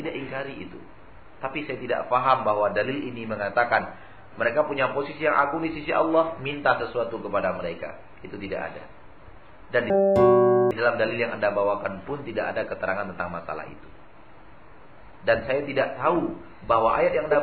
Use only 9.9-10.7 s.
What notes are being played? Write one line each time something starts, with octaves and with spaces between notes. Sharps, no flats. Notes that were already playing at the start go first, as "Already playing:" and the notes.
Already playing: G3
B2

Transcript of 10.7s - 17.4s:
di dalam dalil yang Anda bawakan pun tidak ada keterangan tentang masalah itu. Dan saya tidak tahu bahwa ayat yang Anda